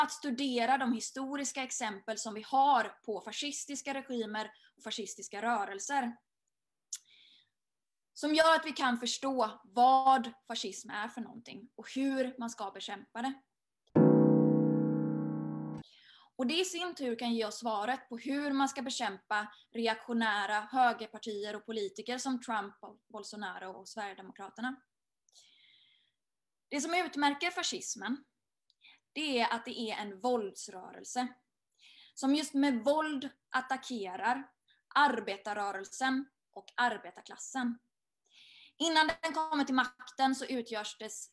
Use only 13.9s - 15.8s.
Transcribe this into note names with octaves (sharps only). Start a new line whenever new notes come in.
D#3 F#3 A3 B3 C#4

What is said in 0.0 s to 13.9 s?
att studera de historiska exempel som vi har på fascistiska regimer och fascistiska rörelser. Som gör att vi kan förstå vad fascism är för någonting och hur man ska bekämpa det.